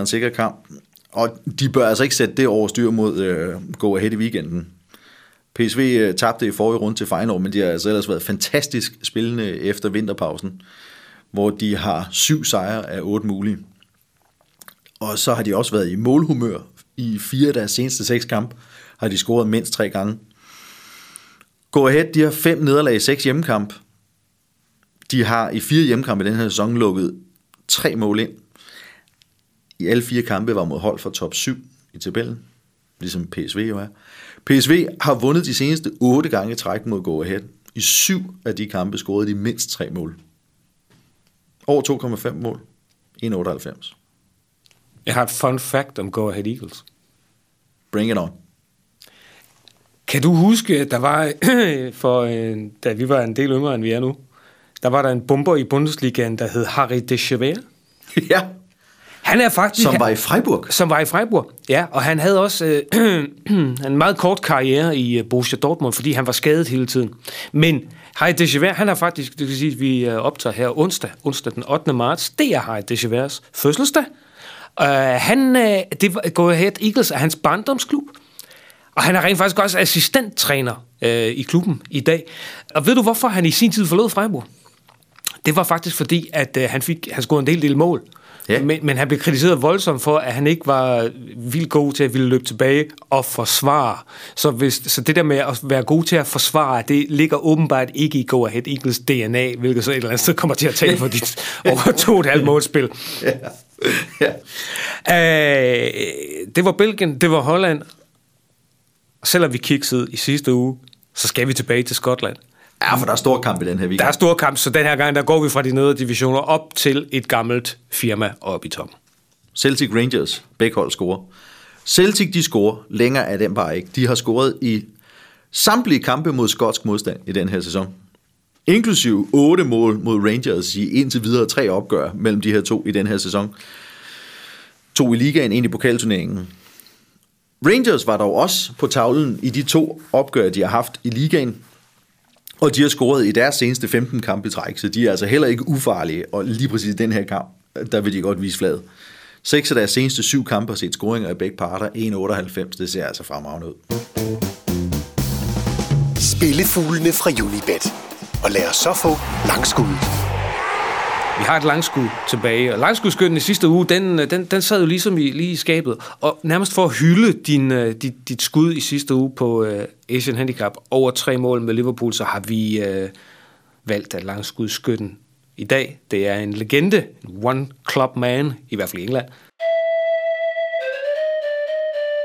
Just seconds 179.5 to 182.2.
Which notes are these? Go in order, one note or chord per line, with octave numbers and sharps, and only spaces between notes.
E5
C5
C#5
D5
D#5
D5
D#5
D5